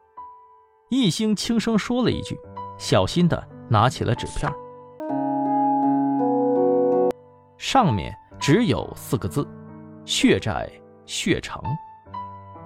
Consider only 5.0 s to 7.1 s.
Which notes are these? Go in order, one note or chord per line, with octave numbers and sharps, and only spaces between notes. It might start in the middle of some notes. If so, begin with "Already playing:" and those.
Already playing: D#4
C#3
G#4
C#3
B3
F#3
F#3